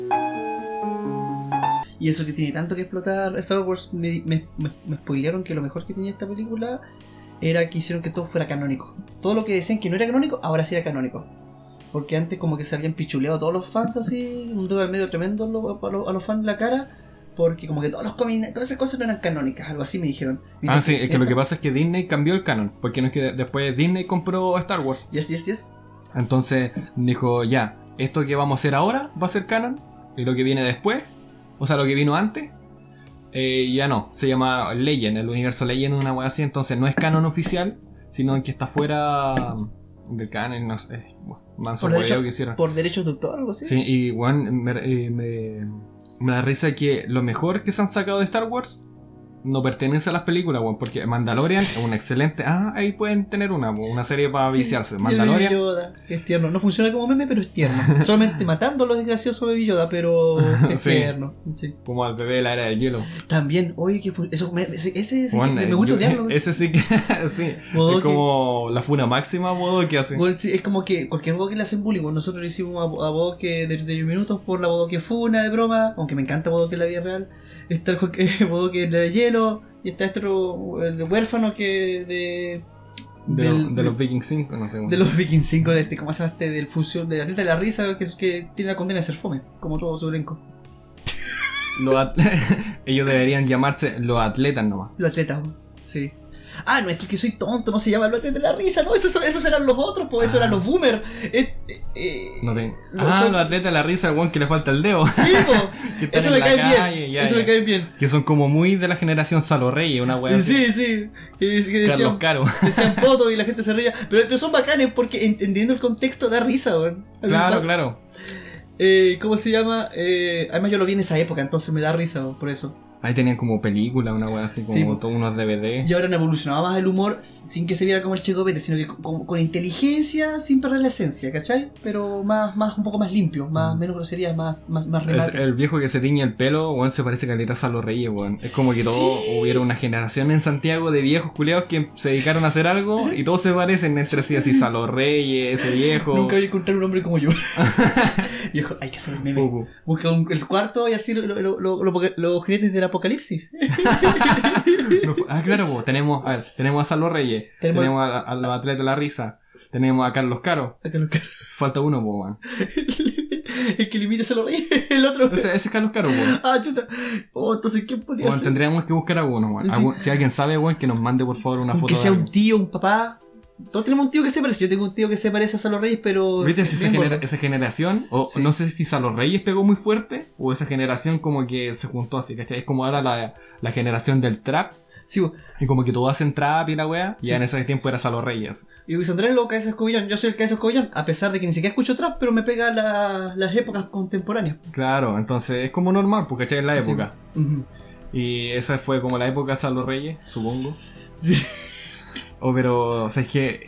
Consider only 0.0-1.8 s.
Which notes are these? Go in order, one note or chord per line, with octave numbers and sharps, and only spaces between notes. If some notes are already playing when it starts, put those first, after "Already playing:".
Already playing: B2
D#4 G#5
A3
A3
G#3
C#3
C#3
C#4 G#5
A5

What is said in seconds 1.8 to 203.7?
Y eso que tiene tanto que explotar Star Wars, me, me, me, me spoilearon que lo mejor que tenía esta película era que hicieron que todo fuera canónico. Todo lo que decían que no era canónico, ahora sí era canónico. Porque antes como que se habían pichuleado todos los fans así, un dedo al medio tremendo a los, a los- a los fans en la cara, porque como que todos los cómics, todas esas cosas no eran canónicas, algo así me dijeron. Ah, sí, es que lo que pasa es que Disney cambió el canon, porque no es que de- después Disney compró Star Wars. Yes, yes, yes. Entonces dijo, ya, esto que vamos a hacer ahora va a ser canon, y lo que viene después, o sea, lo que vino antes, eh, ya no, se llama Legend, el universo Legend, una wea así, entonces no es canon oficial, sino que está fuera del canon, no sé, bueno, manso Por derecho- que hicieron. Por derechos de autor, algo así. Sí, y bueno, me, me, me da risa que lo mejor que se han sacado de Star Wars no pertenece a las películas, weón, porque Mandalorian es una excelente. Ah, ahí pueden tener una, una serie para Sí, viciarse. Mandalorian. Yoda, que es tierno. No funciona como meme, pero es tierno. Solamente matándolo es gracioso Baby Yoda, pero es Sí. tierno. Sí. Como al bebé de la era del hielo. También, oye, que eso me, ese, ese, Weón, que eh, me gusta yo- odiarlo. Ese sí que. sí. Bodoque. Es como la funa máxima, Bodo, que hace. Bueno, sí, es como que cualquier bodoque le hacen bullying. Bueno, Nosotros le hicimos a, a Bodoque de 31 minutos por la bodoque funa de broma, aunque me encanta bodoque en la vida real. Está el jo- eh, bodoque de hielo, y está este otro, el huérfano que de... de, del- lo- de los Vikings 5, no sé. de los Vikings 5, de este, ¿cómo se llama este? Del fusión, de la teta de la risa, que, que tiene la condena de ser fome, como todo su elenco. Los Ellos deberían llamarse los atletas nomás. Los atletas, sí. Ah, no, es que soy tonto, no se llama los atletas de la risa, no, esos, esos eran los otros, pues, esos Ah. eran los boomers. Eh, eh, eh, No tengo. Los Ah, son- los atletas de la risa, el weón que le falta el dedo. Sí, están eso me cae calle, bien. ya, eso ya. me cae bien. Que son como muy de la generación Salo Reyes, una así. Sí, sí. Que, que Carlos decían, Caro. decían fotos y la gente se reía. Pero, pero son bacanes porque entendiendo el contexto da risa, weón. Claro, claro. Eh, ¿Cómo se llama? Eh, además, yo lo vi en esa época, entonces me da risa weón, por eso. Ahí tenían como película, una wea así, como Sí, todos unos DVD. Y ahora han evolucionado más el humor sin que se viera como el Checo Pete, sino que con, con inteligencia, sin perder la esencia, ¿cachai? Pero más, más, un poco más limpio, más, Mm. menos groserías, más, más, más Es el viejo que se tiñe el pelo, weón, se parece caleta a Salo Reyes, weón. Es como que todo Sí. hubiera una generación en Santiago de viejos culeados que se dedicaron a hacer algo y todos se parecen entre sí, así Salo Reyes, ese viejo. Nunca voy a encontrar un hombre como yo. Viejo, hay que el meme. Busca un- el cuarto y así lo- lo- lo- lo- los jinetes del apocalipsis. No ah, claro, tenemos, a ver, tenemos a Salo Reyes, Tenemos- tenemos, a, a los atletas de la risa, tenemos a Carlos Caro, Acá lo- falta uno, po, el que limita se lo reí, el otro. Ese, ese es Carlos Caro. Ah, chuta. Oh, entonces, ¿quién podría Weón, ser? tendríamos que buscar a uno. Sí. Si alguien sabe, que nos mande por favor una foto de sea un tío, un papá. Todos tenemos un tío que se parece. Yo tengo un tío que se parece a Salo Reyes, pero. ¿Viste si esa, genera- generación? O Sí. no sé si Salo Reyes pegó muy fuerte, o esa generación como que se juntó así, ¿cachai? Es como ahora la, la generación del trap, Sí, y como que todos hacen trap y la wea, Sí. ya en ese tiempo era Salo Reyes. y Luis Andrés lo Cabeza Escobillón. Yo soy el Cabeza Escobillón, a pesar de que ni siquiera escucho trap, pero me pega la- las épocas contemporáneas. Claro, entonces es como normal, porque ¿cachai? En la Sí. época. Y esa fue como la época de Salo Reyes, supongo. Sí. O pero, o sea, es que